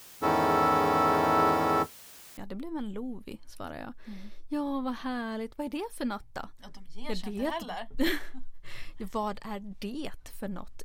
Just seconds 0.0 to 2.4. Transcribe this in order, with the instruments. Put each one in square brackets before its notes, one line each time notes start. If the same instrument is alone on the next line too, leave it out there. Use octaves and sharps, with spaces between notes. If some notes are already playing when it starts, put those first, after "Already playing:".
[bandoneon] E2 G#2 D#3 C#4 E4 A4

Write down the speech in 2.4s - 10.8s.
Ja, det blev en Lovi, svarar jag. Mm. Ja, vad härligt. Vad är det för något då? Ja, de ger sig det inte heller. Vad är det för något?